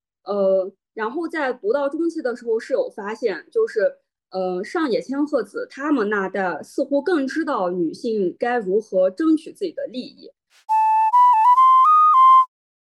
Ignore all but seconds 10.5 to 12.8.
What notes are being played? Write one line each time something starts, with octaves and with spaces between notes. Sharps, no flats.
A5
B5
A5
B5
C6
D#6
C6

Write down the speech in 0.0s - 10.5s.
呃，然后在读到中期的时候是有发现，就是呃上野千鹤子他们那代似乎更知道女性该如何争取自己的利益，